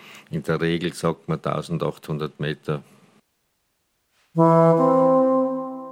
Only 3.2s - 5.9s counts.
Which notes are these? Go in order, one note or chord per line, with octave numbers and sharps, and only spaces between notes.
E3
C4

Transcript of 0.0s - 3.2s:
In der Regel sagt man 1800 Meter